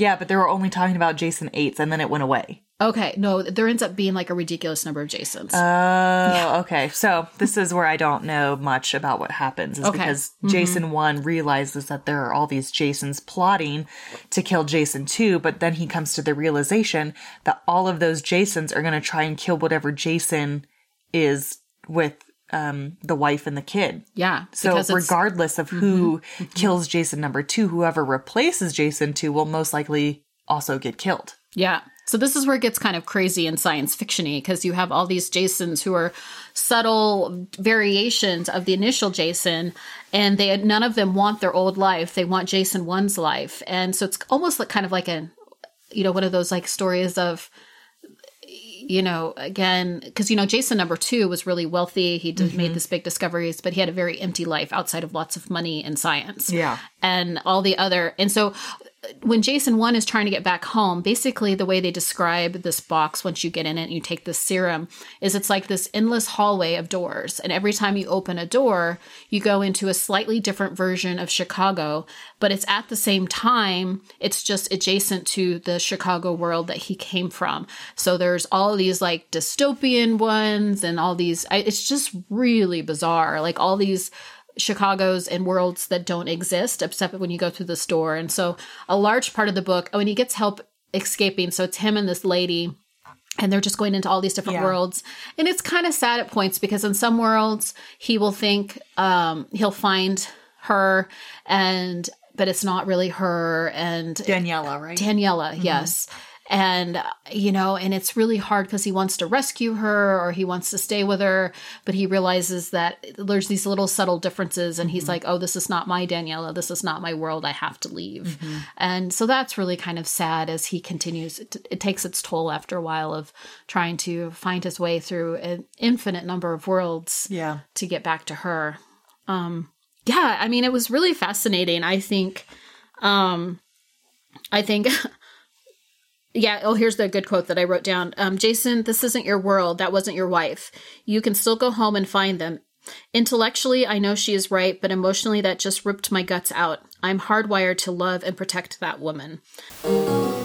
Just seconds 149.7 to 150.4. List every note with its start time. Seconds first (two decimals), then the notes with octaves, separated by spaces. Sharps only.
149.84 D#3 G3
150.07 A#2 C#4
150.23 B3